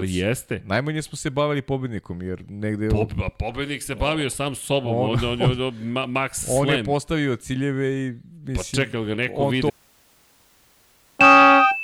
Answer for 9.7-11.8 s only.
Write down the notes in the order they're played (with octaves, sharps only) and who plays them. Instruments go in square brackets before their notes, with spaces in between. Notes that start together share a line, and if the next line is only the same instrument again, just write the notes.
[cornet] C#4 [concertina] G5 [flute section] D#6 [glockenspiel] E7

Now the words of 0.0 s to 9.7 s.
Ali jeste. Najmanje smo se bavili pobednikom, jer negde Po, pa pobednik se bavio sam sobom, on, On- on, on, on, ma, Max on je Slam. postavio ciljeve i Pa mislim, čekaj, ga neko on video.